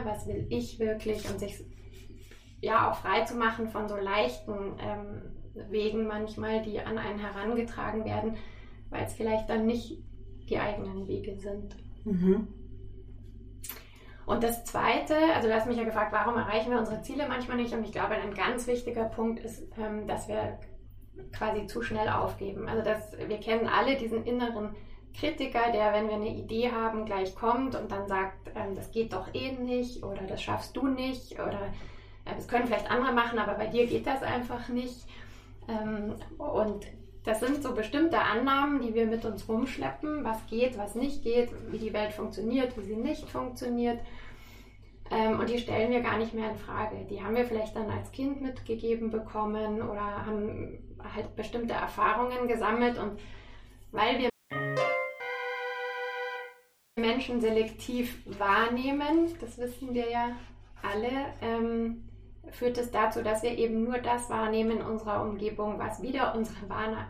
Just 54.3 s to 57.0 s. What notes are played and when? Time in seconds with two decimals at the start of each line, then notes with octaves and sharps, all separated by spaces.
54.52 C#3 D#5
54.77 C5 D5 F5 C6
55.20 B4 G5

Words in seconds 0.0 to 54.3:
was will ich wirklich und sich ja auch frei zu machen von so leichten ähm, Wegen manchmal, die an einen herangetragen werden, weil es vielleicht dann nicht die eigenen Wege sind. Mhm. Und das Zweite, also du hast mich ja gefragt, warum erreichen wir unsere Ziele manchmal nicht? Und ich glaube, ein ganz wichtiger Punkt ist, ähm, dass wir quasi zu schnell aufgeben. Also dass wir kennen alle diesen inneren Kritiker, der, wenn wir eine Idee haben, gleich kommt und dann sagt, ähm, das geht doch eh nicht oder das schaffst du nicht oder äh, das können vielleicht andere machen, aber bei dir geht das einfach nicht. Ähm, und das sind so bestimmte Annahmen, die wir mit uns rumschleppen, was geht, was nicht geht, wie die Welt funktioniert, wie sie nicht funktioniert. Ähm, und die stellen wir gar nicht mehr in Frage. Die haben wir vielleicht dann als Kind mitgegeben bekommen oder haben halt bestimmte Erfahrungen gesammelt. Und weil wir